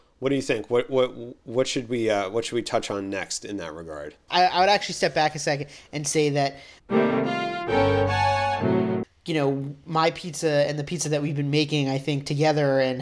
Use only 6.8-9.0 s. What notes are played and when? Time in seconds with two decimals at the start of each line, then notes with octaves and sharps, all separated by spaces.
6.91 C3 D#3 G3 A3 A#3
7.25 F4
7.69 G1 B3 C#4 A4 A#4 G5
8.06 C#5 F#5 G#5 A5
8.59 A2 C3 D#3 F#3 A3